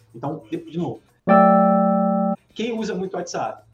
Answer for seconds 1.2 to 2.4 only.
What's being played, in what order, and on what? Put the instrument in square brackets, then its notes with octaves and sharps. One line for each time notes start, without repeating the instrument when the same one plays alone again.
[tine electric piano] F#3 A3 D5 G5 E6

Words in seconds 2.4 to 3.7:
quem usa muito o WhatsApp?